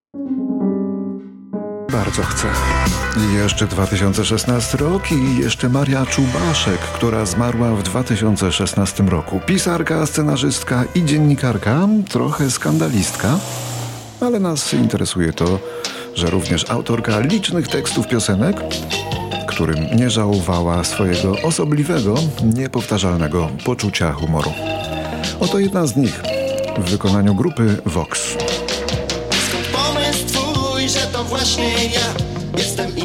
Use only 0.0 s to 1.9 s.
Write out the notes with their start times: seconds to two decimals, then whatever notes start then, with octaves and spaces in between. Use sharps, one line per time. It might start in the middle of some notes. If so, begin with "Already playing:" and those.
0.14 C#4
0.25 C4
0.38 G#3
0.49 G#3
0.60 G3
1.53 G#3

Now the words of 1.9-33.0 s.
bardzo chcę. I jeszcze 2016 rok i jeszcze Maria Czubaszek, która zmarła w 2016 roku. Pisarka, scenarzystka i dziennikarka, trochę skandalistka, ale nas interesuje to, że również autorka licznych tekstów piosenek, którym nie żałowała swojego osobliwego, niepowtarzalnego poczucia humoru. Oto jedna z nich w wykonaniu grupy Vox. Pomysł twój, że to właśnie ja Jestem